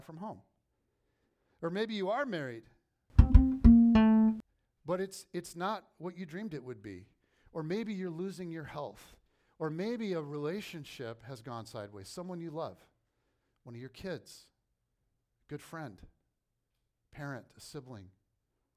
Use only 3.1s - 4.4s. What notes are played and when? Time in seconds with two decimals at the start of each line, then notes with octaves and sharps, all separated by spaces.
3.19 C4
3.34 C4
3.64 A#3
3.95 A3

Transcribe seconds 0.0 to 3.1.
from home. Or maybe you are married,